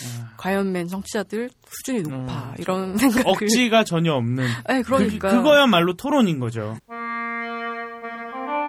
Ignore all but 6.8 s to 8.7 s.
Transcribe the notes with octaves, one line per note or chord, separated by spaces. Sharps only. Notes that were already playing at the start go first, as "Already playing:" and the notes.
A#3
A#3
A#3
C4
D4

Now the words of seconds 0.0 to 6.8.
과연맨 정치자들 수준이 높아. 이런 생각을. 억지가 전혀 없는. 네, 그러니까. 그, 거야말로 토론인 거죠.